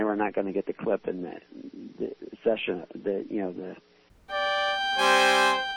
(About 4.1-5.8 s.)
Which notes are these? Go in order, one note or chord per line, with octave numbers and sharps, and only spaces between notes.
D5 G5
G3 C4 C5 G#5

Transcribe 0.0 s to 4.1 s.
were not going to get the clip in the, the session, the, you know, the,